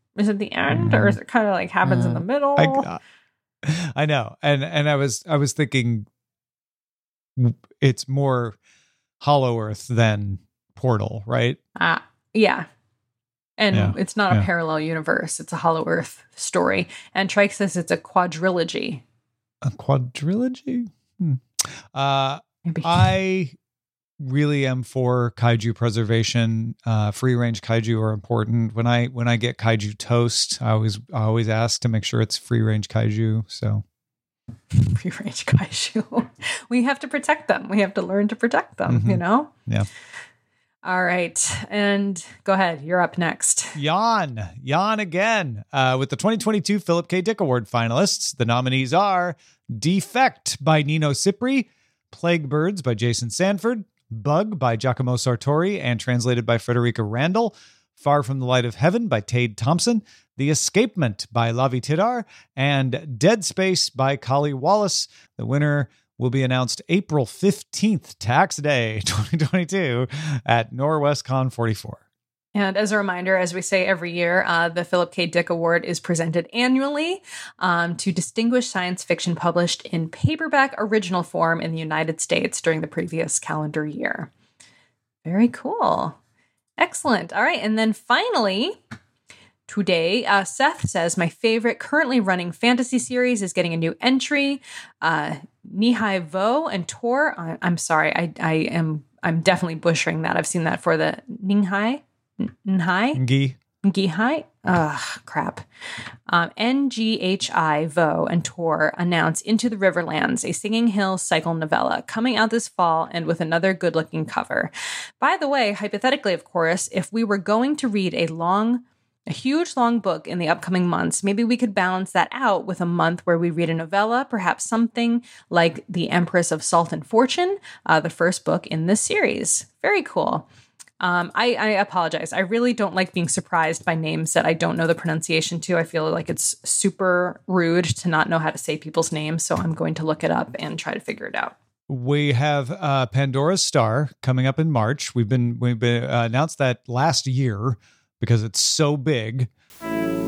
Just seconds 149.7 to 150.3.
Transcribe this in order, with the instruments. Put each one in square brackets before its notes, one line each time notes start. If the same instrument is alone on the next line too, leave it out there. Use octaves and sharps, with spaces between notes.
[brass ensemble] A1 A2 F#3 E4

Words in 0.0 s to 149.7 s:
Is it the end, or is it kind of like happens in Uh, the middle? I, I know, and and I was I was thinking it's more Hollow Earth than Portal, right? Ah, yeah. And Yeah, it's not a parallel universe; it's a Hollow Earth story. And Trike says it's a quadrilogy. A quadrilogy. Hmm. Uh, Maybe I really am for kaiju preservation. Uh, free range kaiju are important. When I when I get kaiju toast, I always I always ask to make sure it's free range kaiju. So free range kaiju. we have to protect them. We have to learn to protect them. You Mhm. know. Yeah. All right, and go ahead. You're up next. Jan, Jan again. Uh, with the 2022 Philip K. Dick Award finalists, the nominees are Defect by Nino Cipri, Plague Birds by Jason Sanford, Bug by Giacomo Sartori and translated by Frederika Randall, Far from the Light of Heaven by Tade Thompson, The Escapement by Lavie Tidhar, and Dead Space by Kali Wallace. The winner will be announced April 15th, tax day 2022, at Norwescon 44. And as a reminder, as we say every year, uh, the Philip K. Dick Award is presented annually um, to distinguished science fiction published in paperback original form in the United States during the previous calendar year. Very cool. Excellent. All right. And then finally, today, uh, Seth says, My favorite currently running fantasy series is getting a new entry. Uh, Nihai Vo and Tor. I, am sorry. I, I am. I'm definitely butchering that. I've seen that for the Ninghai. Nhai? Ngi. Ngihai? Ugh, crap. Um, NGHI, Vo, and Tor announce Into the Riverlands, a Singing Hill cycle novella coming out this fall and with another good looking cover. By the way, hypothetically, of course, if we were going to read a long, a huge long book in the upcoming months, maybe we could balance that out with a month where we read a novella, perhaps something like The Empress of Salt and Fortune, uh, the first book in this series. Very cool. Um, I, I, apologize. I really don't like being surprised by names that I don't know the pronunciation to. I feel like it's super rude to not know how to say people's names. So I'm going to look it up and try to figure it out. We have uh, Pandora's Star coming up in March. We've been we've been uh, announced that last year because it's so big